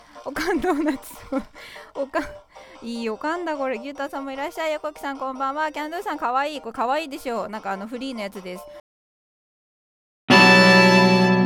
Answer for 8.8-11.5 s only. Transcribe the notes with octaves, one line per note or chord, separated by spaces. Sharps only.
B2 F#3 G3 E4 A5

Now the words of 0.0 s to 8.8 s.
おかんドーナツ。おかん。いいおかんだこれ牛タさんもいらっしゃい。横木さんこんばんは。キャンドゥさんかわい。いこれかわいいでしょう。なんかあのフリーのやつです。